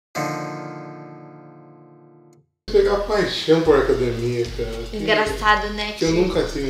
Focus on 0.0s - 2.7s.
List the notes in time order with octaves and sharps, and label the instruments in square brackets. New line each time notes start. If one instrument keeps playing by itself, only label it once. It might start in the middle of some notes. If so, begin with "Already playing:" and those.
[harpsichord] A#2 D3 D#3 F3